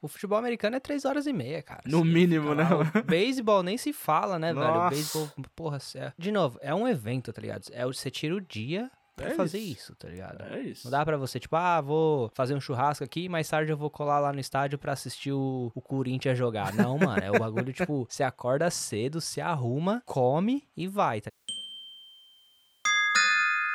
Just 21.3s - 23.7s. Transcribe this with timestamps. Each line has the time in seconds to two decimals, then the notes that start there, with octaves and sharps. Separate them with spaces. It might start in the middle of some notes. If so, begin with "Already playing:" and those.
21.49 G7
22.85 D#6 G#6 C7
23.15 D#6 F6 F#6 A6 A#6 D#7